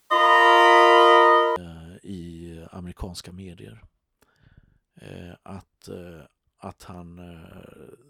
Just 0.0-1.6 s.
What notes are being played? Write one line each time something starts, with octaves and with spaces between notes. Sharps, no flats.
F4 A#4 D#5 B5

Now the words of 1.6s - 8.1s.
eh, i amerikanska medier. Eh, att, att, han,